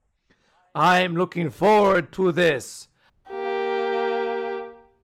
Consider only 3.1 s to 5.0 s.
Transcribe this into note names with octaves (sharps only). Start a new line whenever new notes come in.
A#3 G4